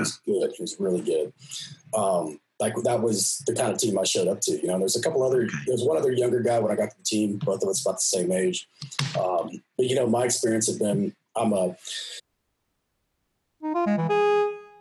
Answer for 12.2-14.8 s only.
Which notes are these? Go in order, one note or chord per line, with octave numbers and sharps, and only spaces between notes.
D#4
F4
G#3
E3
G#4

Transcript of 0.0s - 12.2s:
was good. He was really good. Um, like that was the kind of team I showed up to. You know, there's a couple other. There was one other younger guy when I got to the team. Both of us about the same age. Um, but you know, my experience had been I'm a